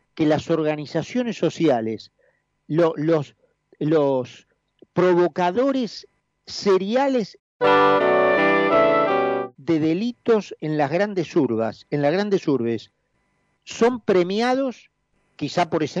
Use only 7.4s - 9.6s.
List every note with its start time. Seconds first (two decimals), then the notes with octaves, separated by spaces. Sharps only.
7.62 D3 G3 D4 B4
7.98 B2 F#3 A3 C#4 D5
8.34 G2 E3 G3 D4
8.70 C#3 E3 A3 D4 E5
9.06 B2 G3 C#4 G4